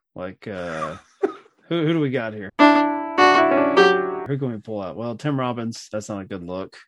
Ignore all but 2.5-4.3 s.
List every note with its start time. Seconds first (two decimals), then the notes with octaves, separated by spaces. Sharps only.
2.59 D4 E4
3.18 D4 F#4
3.38 E4
3.51 C#4
3.57 D4
3.76 F#3 G4